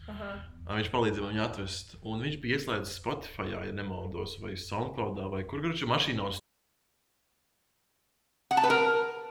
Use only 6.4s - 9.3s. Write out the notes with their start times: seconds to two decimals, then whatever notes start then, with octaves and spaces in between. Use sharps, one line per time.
8.51 F#5
8.57 A5
8.63 B4
8.70 A#4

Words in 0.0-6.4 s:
Aha. Viņš palīdzēja viņu atvest. Un viņš bija ieslēdzis Spotify, ja nemaldos, vai Soundcloudā, vai kur kurš ir mašīnā uz